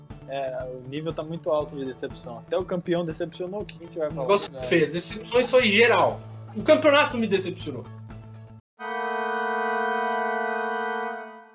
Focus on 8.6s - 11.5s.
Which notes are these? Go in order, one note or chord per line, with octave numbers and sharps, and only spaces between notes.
A3 A#3 F#5 B5 D#6 G6